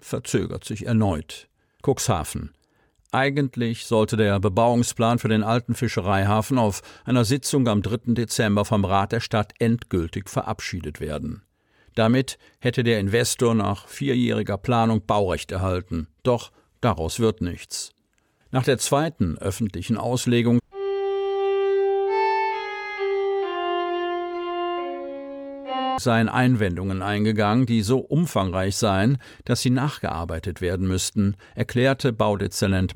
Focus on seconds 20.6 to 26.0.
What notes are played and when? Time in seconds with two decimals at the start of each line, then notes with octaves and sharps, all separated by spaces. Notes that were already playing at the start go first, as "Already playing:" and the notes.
20.75 G4
22.09 A4
22.53 G#4
22.97 G4
23.42 F4
23.87 F4
24.32 F4
24.77 C#4
25.66 C4